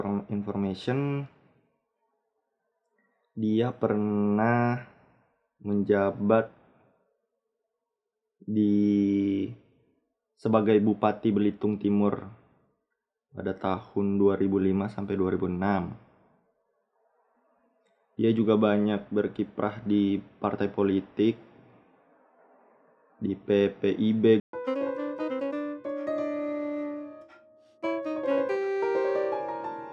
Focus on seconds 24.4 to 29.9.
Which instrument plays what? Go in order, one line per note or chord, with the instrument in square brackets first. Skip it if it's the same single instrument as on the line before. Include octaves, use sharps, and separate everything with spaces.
[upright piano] B4
[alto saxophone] C4
C#4
[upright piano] C5
B4
[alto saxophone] D4
[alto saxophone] D#4 [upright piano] B4
[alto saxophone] C4
C#4
D4
[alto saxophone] D4 [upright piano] C#5
[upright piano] D#5
D5
[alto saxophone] E4 [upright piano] C#5
[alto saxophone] D#4
[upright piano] C#5
C5
[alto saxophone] C#4 [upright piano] B4
[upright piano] C5
[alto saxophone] G4
[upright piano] A#4
C5
C#5
D5
G#5
A#5
A5